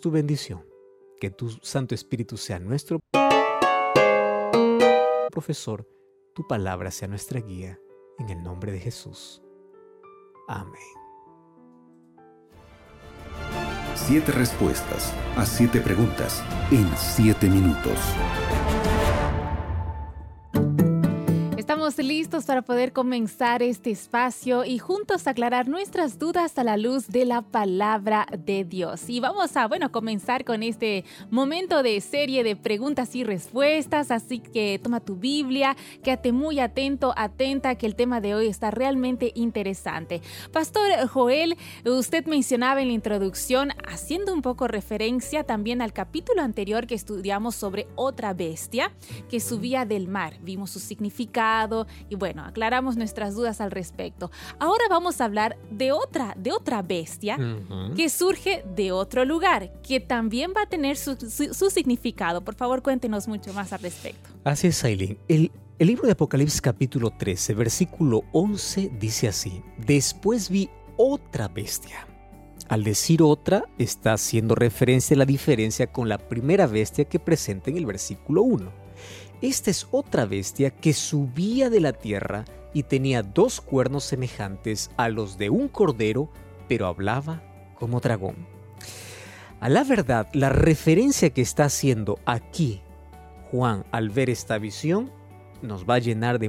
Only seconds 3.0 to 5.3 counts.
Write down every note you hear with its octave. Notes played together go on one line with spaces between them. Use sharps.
C#4 D#5
A4 D5 E5
C#5 F#5
G#3 C5 C#5 D6
A#3
B4 D#5 G5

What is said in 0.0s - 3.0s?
tu bendición, que tu Santo Espíritu sea nuestro